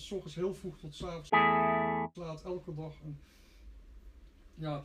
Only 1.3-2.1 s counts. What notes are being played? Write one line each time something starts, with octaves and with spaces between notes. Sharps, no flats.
E2 A3 E4 G#4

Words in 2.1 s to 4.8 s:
laat, elke dag. En ja,